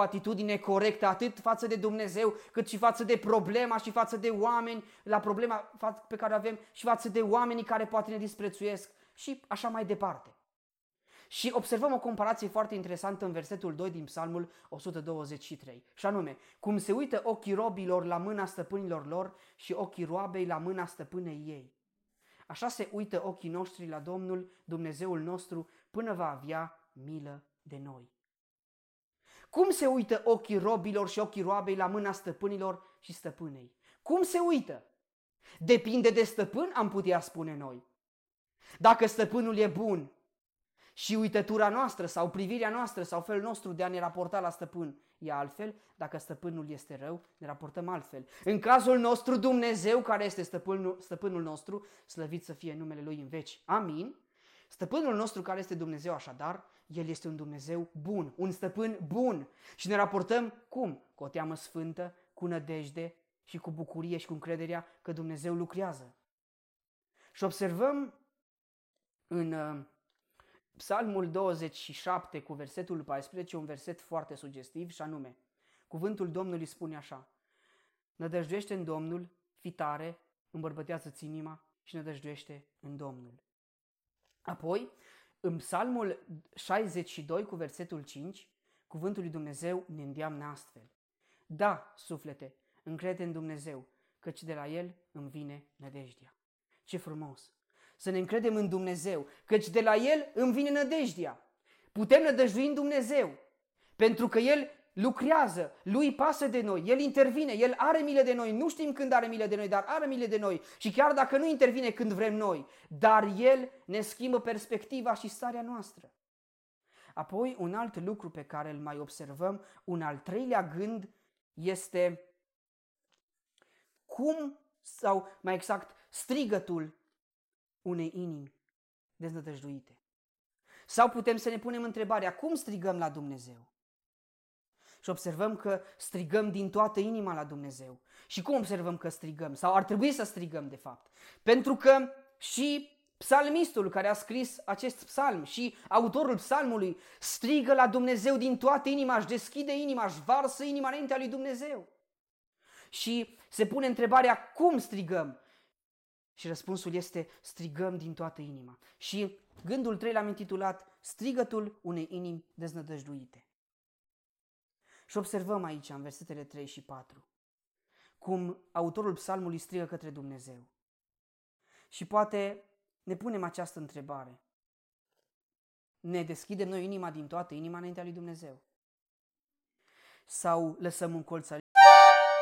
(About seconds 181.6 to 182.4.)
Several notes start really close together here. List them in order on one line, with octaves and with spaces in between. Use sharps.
G5 A#5 D5 F#5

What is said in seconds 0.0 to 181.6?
atitudine corectă atât față de Dumnezeu cât și față de problema și față de oameni, la problema pe care o avem și față de oamenii care poate ne disprețuiesc și așa mai departe. Și observăm o comparație foarte interesantă în versetul 2 din Psalmul 123. Și anume, cum se uită ochii robilor la mâna stăpânilor lor și ochii roabei la mâna stăpânei ei. Așa se uită ochii noștri la Domnul, Dumnezeul nostru, până va avea milă de noi. Cum se uită ochii robilor și ochii roabei la mâna stăpânilor și stăpânei? Cum se uită? Depinde de stăpân, am putea spune noi. Dacă stăpânul e bun, și uitătura noastră sau privirea noastră sau felul nostru de a ne raporta la stăpân e altfel. Dacă stăpânul este rău, ne raportăm altfel. În cazul nostru, Dumnezeu, care este stăpânul, stăpânul nostru, slăvit să fie numele Lui în veci. Amin. Stăpânul nostru care este Dumnezeu așadar, El este un Dumnezeu bun, un stăpân bun. Și ne raportăm cum? Cu o teamă sfântă, cu nădejde și cu bucurie și cu încrederea că Dumnezeu lucrează. Și observăm în uh, Psalmul 27 cu versetul 14, un verset foarte sugestiv și anume, cuvântul Domnului spune așa, Nădăjduiește în Domnul, fi tare, îmbărbătează-ți inima și nădăjduiește în Domnul. Apoi, în Psalmul 62 cu versetul 5, cuvântul lui Dumnezeu ne îndeamnă astfel. Da, suflete, încrede în Dumnezeu, căci de la El îmi vine nădejdea. Ce frumos! Să ne încredem în Dumnezeu, căci de la El îmi vine nădejdea. Putem nădăjdui în Dumnezeu, pentru că El lucrează, lui pasă de noi, El intervine, El are milă de noi, nu știm când are milă de noi, dar are milă de noi și chiar dacă nu intervine când vrem noi, dar El ne schimbă perspectiva și starea noastră. Apoi, un alt lucru pe care îl mai observăm, un al treilea gând, este cum, sau mai exact, strigătul unei inimi deznădăjduite. Sau putem să ne punem întrebarea, cum strigăm la Dumnezeu? Și observăm că strigăm din toată inima la Dumnezeu. Și cum observăm că strigăm? Sau ar trebui să strigăm, de fapt. Pentru că și psalmistul care a scris acest psalm și autorul psalmului strigă la Dumnezeu din toată inima, își deschide inima, își varsă inima înaintea lui Dumnezeu. Și se pune întrebarea cum strigăm? Și răspunsul este strigăm din toată inima. Și gândul 3 l-am intitulat strigătul unei inimi deznădăjduite. Și observăm aici, în versetele 3 și 4, cum autorul psalmului strigă către Dumnezeu. Și poate ne punem această întrebare. Ne deschidem noi inima din toată inima înaintea lui Dumnezeu? Sau lăsăm un colț al